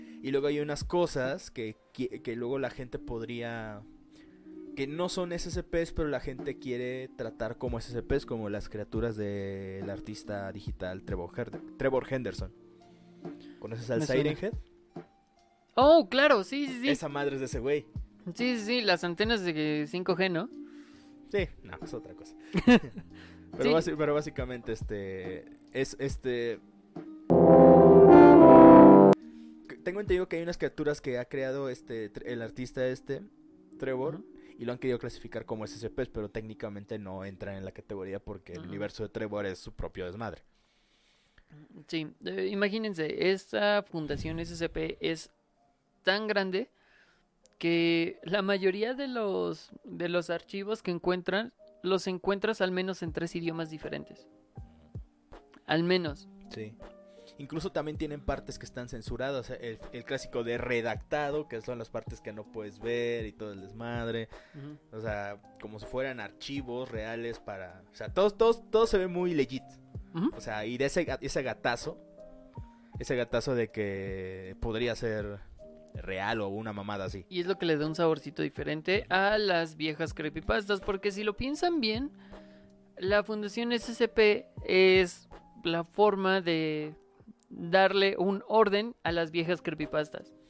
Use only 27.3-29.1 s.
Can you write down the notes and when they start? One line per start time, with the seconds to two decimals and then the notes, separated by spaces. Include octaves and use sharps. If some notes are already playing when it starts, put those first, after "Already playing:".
Already playing: E2 C3 F3
27.46 C4 E4
27.76 E4 G4
28.06 D4 F4
28.36 G2 D3 G3 C4 E4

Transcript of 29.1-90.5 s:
Tengo entendido que hay unas criaturas que ha creado este el artista este, Trevor. Y lo han querido clasificar como SCPs, pero técnicamente no entran en la categoría porque el universo de Trevor es su propio desmadre. Sí, eh, imagínense, esta fundación SCP es tan grande que la mayoría de los de los archivos que encuentran los encuentras al menos en tres idiomas diferentes. Al menos. Sí. Incluso también tienen partes que están censuradas. El, el clásico de redactado, que son las partes que no puedes ver y todo el desmadre. O sea, como si fueran archivos reales para... O sea, todo, todo, todo se ve muy legit. O sea, y de ese, ese gatazo, ese gatazo de que podría ser real o una mamada así. Y es lo que le da un saborcito diferente a las viejas creepypastas, porque si lo piensan bien, la fundación SCP es la forma de darle un orden a las viejas creepypastas.